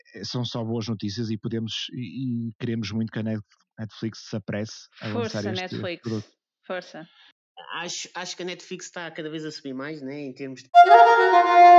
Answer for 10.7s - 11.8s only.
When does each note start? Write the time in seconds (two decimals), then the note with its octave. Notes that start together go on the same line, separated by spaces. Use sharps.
10.73 F5
10.84 F#4
10.89 G#4
10.93 A#4
11.04 A#4
11.17 F#4
11.31 F4
11.45 F4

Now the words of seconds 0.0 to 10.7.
são só boas notícias e podemos e, e queremos muito que a Netflix se apresse a Força, lançar este Netflix. produto. Força. Acho, acho que a Netflix está cada vez a subir mais, né, em termos de